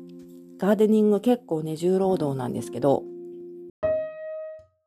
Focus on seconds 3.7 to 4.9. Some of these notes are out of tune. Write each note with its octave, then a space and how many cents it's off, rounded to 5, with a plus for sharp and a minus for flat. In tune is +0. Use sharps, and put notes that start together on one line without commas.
D#5 +15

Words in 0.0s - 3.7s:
ガーデニング結構ね、重労働なんですけど、